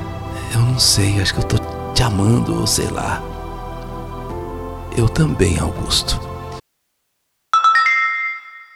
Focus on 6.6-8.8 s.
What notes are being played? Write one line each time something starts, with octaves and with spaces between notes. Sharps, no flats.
E6
E6
A#6
C7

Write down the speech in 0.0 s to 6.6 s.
Eu não sei, acho que eu tô te amando, ou sei lá. Eu também, Augusto.